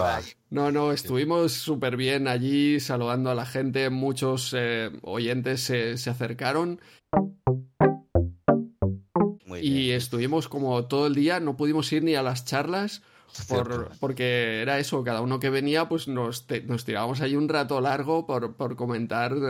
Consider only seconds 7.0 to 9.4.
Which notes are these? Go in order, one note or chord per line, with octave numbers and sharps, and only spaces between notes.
D#3 G3
C3
D#3 G3 C4 G4
F2
D3 G3 A#3
G2
F3 G#3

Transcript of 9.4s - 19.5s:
y estuvimos como todo el día, no pudimos ir ni a las charlas porque era eso, cada uno que venía, pues nos, nos tirábamos ahí un rato largo por, por comentar.